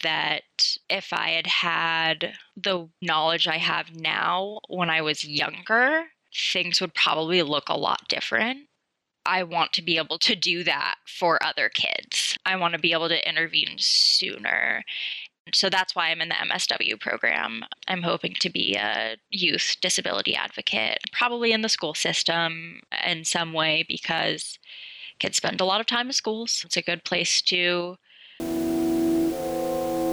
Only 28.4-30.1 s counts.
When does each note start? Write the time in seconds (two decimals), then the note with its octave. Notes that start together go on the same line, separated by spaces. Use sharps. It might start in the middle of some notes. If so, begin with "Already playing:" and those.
Already playing: F#2 E3 B3 E4
29.30 E3 B3 E4 A4 C5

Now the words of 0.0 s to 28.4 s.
that if I had had the knowledge I have now when I was younger, things would probably look a lot different. I want to be able to do that for other kids. I want to be able to intervene sooner so that's why I'm in the MSW program. I'm hoping to be a youth disability advocate, probably in the school system in some way because kids spend a lot of time in schools. It's a good place to